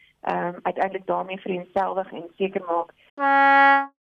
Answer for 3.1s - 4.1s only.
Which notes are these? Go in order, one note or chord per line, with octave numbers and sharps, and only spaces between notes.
C#4